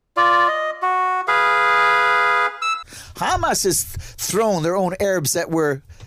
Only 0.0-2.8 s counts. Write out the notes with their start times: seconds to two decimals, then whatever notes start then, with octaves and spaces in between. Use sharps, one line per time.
0.17 F4 D5
0.48 D#5
0.82 F#4
1.28 G#4 B4 F5
2.62 E6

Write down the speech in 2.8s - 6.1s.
Hamas has thrown their own Arabs that were